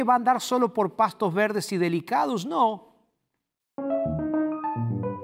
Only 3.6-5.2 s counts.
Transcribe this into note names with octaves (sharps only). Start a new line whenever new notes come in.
C#4
E5
D#2
D#4
D#4
D#6
A5
A#2
G2
B4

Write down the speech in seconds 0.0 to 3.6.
va a andar solo por pastos verdes y delicados, no.